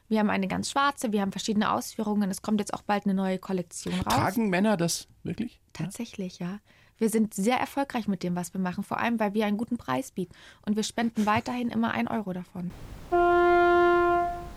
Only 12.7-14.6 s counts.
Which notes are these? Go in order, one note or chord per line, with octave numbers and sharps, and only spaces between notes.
F4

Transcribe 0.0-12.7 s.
Wir haben eine ganz schwarze, wir haben verschiedene Ausführungen. Es kommt jetzt auch bald eine neue Kollektion raus. Tragen Männer das wirklich? Tatsächlich, ja. Wir sind sehr erfolgreich mit dem, was wir machen. Vor allem, weil wir einen guten Preis bieten. Und wir spenden weiterhin immer ein Euro davon.